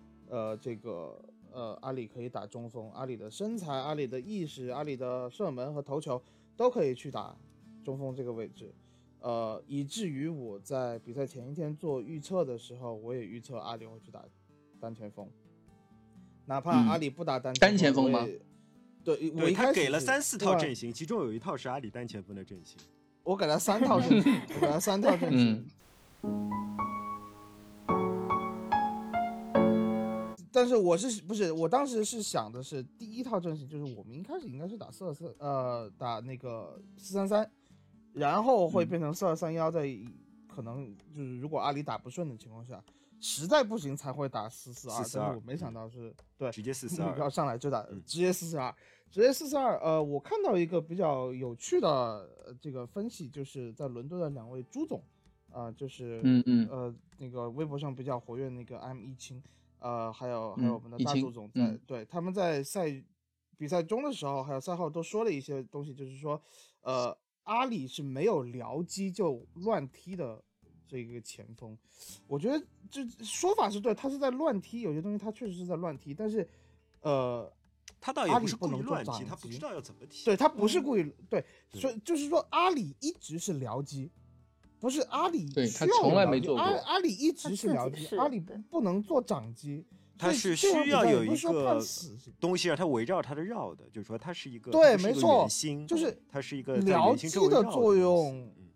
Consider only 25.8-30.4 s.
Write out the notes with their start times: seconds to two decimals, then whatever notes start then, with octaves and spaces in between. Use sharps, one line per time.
26.24 G#2 G#3
26.51 B5
26.79 C#6
27.89 A2 F#3 A3 C#6
28.30 C#6
28.72 G#5
29.14 F5
29.55 A2 F3 A3 C#5